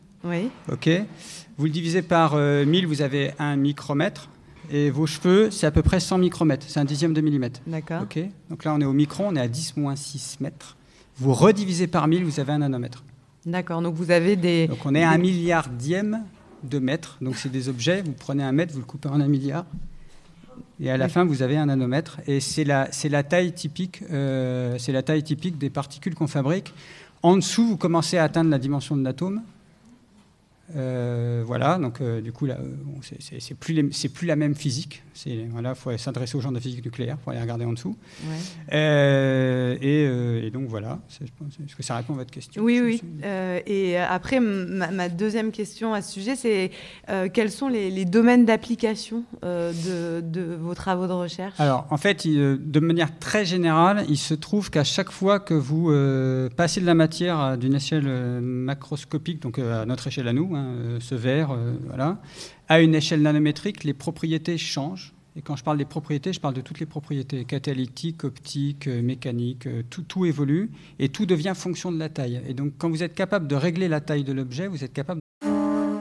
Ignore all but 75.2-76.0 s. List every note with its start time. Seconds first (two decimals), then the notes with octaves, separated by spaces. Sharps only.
75.43 G#3 D4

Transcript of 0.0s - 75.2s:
Oui. OK. Vous le divisez par euh, 1000, vous avez un micromètre. Et vos cheveux, c'est à peu près 100 micromètres. C'est un dixième de millimètre. D'accord. OK. Donc là, on est au micron, on est à 10 moins 6 mètres. Vous redivisez par 1000, vous avez un nanomètre. D'accord. Donc vous avez des. Donc on est à un milliardième de mètre. Donc c'est des objets. Vous prenez un mètre, vous le coupez en un milliard. Et à la oui. fin, vous avez un nanomètre. Et c'est la, la, taille typique, euh, c'est la taille typique des particules qu'on fabrique. En dessous, vous commencez à atteindre la dimension de l'atome. Euh, voilà, donc euh, du coup, là, bon, c'est plus, plus la même physique. Voilà, faut s'adresser aux gens de physique nucléaire pour aller regarder en dessous. Ouais. Euh, et, et, donc voilà, est-ce que ça répond à votre question? Oui, oui. Euh, et après, ma, ma, deuxième question à ce sujet, c'est euh, quels sont les, les domaines d'application de, de, vos travaux de recherche? Alors, en fait, il, de manière très générale, il se trouve qu'à chaque fois que vous passez de la matière d'une échelle macroscopique, donc à notre échelle à nous, hein, ce verre, euh, voilà. À une échelle nanométrique, les propriétés changent. Et quand je parle des propriétés, je parle de toutes les propriétés catalytiques, optiques, euh, mécaniques, euh, tout, évolue et tout devient fonction de la taille. Et donc, quand vous êtes capable de régler la taille de l'objet, vous êtes capable